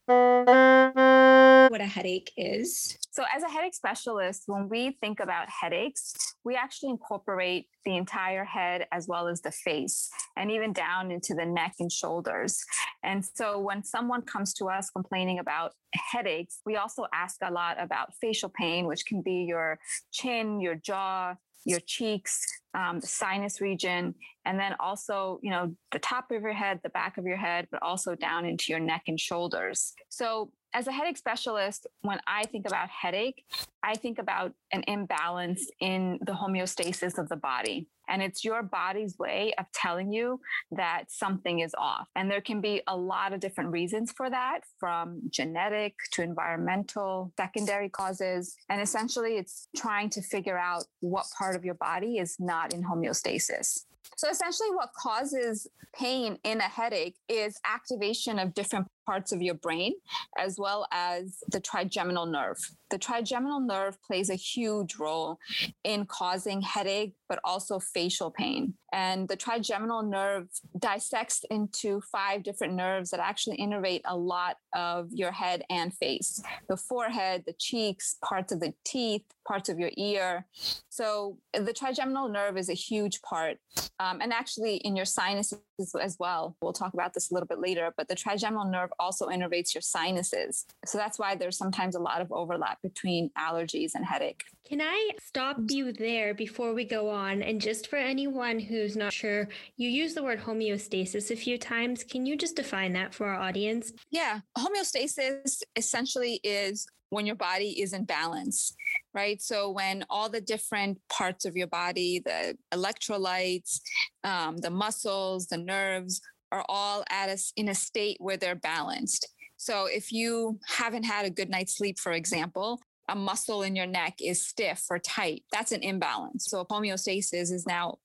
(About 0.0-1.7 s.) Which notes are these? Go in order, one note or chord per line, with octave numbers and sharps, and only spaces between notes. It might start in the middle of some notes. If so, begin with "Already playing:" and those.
B3
B3
C4
C4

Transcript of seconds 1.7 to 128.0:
what a headache is? So, as a headache specialist, when we think about headaches, we actually incorporate the entire head as well as the face and even down into the neck and shoulders. And so, when someone comes to us complaining about headaches, we also ask a lot about facial pain, which can be your chin, your jaw, your cheeks, um, the sinus region, and then also, you know, the top of your head, the back of your head, but also down into your neck and shoulders. So, as a headache specialist, when I think about headache, I think about an imbalance in the homeostasis of the body. And it's your body's way of telling you that something is off. And there can be a lot of different reasons for that, from genetic to environmental, secondary causes. And essentially, it's trying to figure out what part of your body is not in homeostasis. So essentially, what causes pain in a headache is activation of different parts of your brain, as well as the trigeminal nerve. The trigeminal nerve plays a huge role in causing headache, but also facial pain. And the trigeminal nerve dissects into five different nerves that actually innervate a lot of your head and face the forehead, the cheeks, parts of the teeth, parts of your ear. So the trigeminal nerve is a huge part. Um, and actually, in your sinuses as well. We'll talk about this a little bit later, but the trigeminal nerve also innervates your sinuses. So that's why there's sometimes a lot of overlap between allergies and headache. Can I stop you there before we go on? And just for anyone who's not sure, you use the word homeostasis a few times. Can you just define that for our audience? Yeah. Homeostasis essentially is when your body is in balance right? So when all the different parts of your body, the electrolytes, um, the muscles, the nerves are all at a, in a state where they're balanced. So if you haven't had a good night's sleep, for example, a muscle in your neck is stiff or tight, that's an imbalance. So homeostasis is now